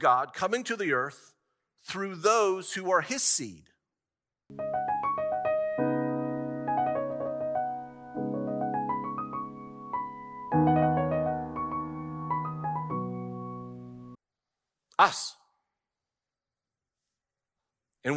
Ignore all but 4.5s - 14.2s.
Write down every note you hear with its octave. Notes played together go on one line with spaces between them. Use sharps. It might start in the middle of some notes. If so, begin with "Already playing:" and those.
Already playing: C#3 G#3
D#5
F#5
G#5
C#6
D#5
F#5
D#5
C#3 B3 D#4
G#5
F#5
D#5
C#5
D#5
C#5
D#5
D#5
F#5
C#3 G#3 B3 D#4
C#5
D#5
F#5
G#5
B5
C#6
D#6
C#6
B5
D#2 D#3 B3 G#5
F#5
D#5
F#5
C#5
D#5
F#5
C#6
C#6
B5
D#6
G#5
B5
B2 F#3 B3 C#6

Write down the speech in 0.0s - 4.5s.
God coming to the earth through those who are his seed,